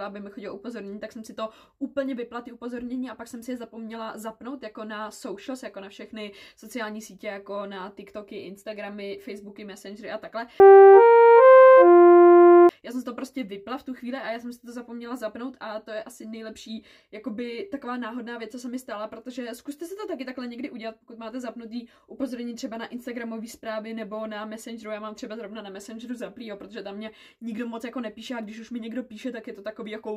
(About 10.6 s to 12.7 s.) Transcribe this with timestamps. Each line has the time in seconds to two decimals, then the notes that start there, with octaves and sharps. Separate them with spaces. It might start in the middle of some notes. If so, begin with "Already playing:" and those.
Already playing: G4
10.95 A#4
11.37 C5
11.79 F4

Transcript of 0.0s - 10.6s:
aby mi chodilo upozornění, tak jsem si to úplně vypla ty upozornění a pak jsem si je zapomněla zapnout jako na socials, jako na všechny sociální sítě, jako na TikToky, Instagramy, Facebooky, Messengery a takhle.